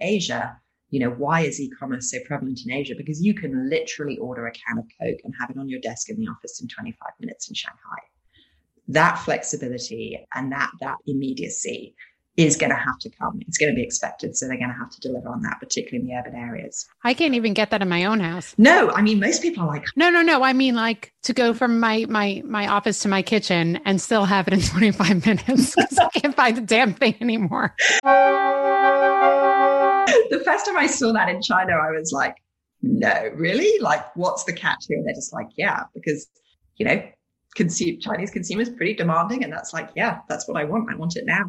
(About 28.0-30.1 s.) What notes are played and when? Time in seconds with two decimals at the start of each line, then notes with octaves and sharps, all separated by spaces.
28.05 C#4 G5
28.26 G4
28.44 C#4
28.64 G4
28.82 C#4 G5
29.01 G4 G5
29.21 C#4 F5
29.41 G4
29.59 C#4
29.79 G4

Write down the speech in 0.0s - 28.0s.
Asia, you know, why is e-commerce so prevalent in Asia? Because you can literally order a can of Coke and have it on your desk in the office in 25 minutes in Shanghai. That flexibility and that, that immediacy is going to have to come. It's going to be expected. So they're going to have to deliver on that, particularly in the urban areas. I can't even get that in my own house. No, I mean, most people are like, no, no, no. I mean, like to go from my, my, my office to my kitchen and still have it in 25 minutes because I can't find the damn thing anymore.